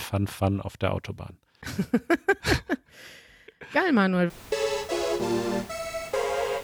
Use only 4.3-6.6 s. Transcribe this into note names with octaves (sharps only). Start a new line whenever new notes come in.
G#4 A4 C#5 A5 B5 E6
F4 G#4 B4 C#5 E5
A#2 G3 F4 A5
E5 E6 C#7
G#4 A#4 C5 C#5 F5 B5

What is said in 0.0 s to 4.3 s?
fun, fun auf der Autobahn. Geil, Manuel.